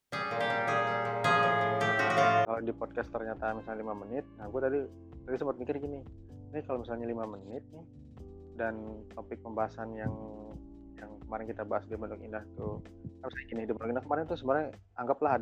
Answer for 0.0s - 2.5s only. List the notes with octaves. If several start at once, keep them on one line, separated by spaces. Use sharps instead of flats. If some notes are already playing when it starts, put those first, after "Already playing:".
G3 G#4
A#2
G4
G3
A#2 G#4
G3
A#2
F3 G#4
A2
A2
A3 G4
F3 F#4
F#4
A2 F4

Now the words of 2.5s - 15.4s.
kalau di podcast ternyata misalnya 5 menit nah gue tadi tadi sempat mikir gini ini kalau misalnya 5 menit nih dan topik pembahasan yang yang kemarin kita bahas di Bandung Indah tuh harus gini di Bandung Indah kemarin tuh sebenarnya anggaplah